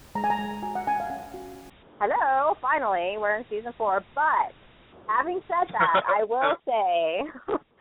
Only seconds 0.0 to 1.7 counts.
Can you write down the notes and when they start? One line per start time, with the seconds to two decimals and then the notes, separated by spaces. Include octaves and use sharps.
0.15 G#3 A#5
0.24 G#5
0.30 A#5
0.39 G#3
0.62 F#4 G#5
0.75 F#5
0.87 C#4 G#5
1.00 F5
1.10 C#4 F#5
1.34 F#4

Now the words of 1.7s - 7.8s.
hello, finally we're in season four. But having said that, I will say